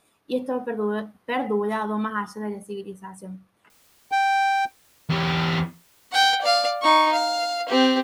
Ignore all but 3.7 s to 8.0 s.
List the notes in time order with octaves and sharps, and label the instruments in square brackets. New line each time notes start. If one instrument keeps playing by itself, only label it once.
[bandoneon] G5
[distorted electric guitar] E2 G4
[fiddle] F#5 G5
D5 F5
D#4 C#6
F5
C4 G4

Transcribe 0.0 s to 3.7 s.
y esto ha perdu- perdurado más allá de la civilización.